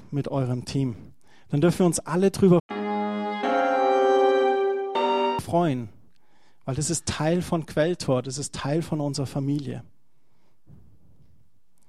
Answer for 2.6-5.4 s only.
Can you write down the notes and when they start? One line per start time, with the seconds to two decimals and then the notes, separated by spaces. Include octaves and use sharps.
2.71 G#2 G#3 G#4
3.43 C4 C#4 G#4 F5 G5
3.77 G4
4.95 B3 G4 D5 A#5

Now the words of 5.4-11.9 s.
freuen, weil das ist Teil von Quelltor, das ist Teil von unserer Familie.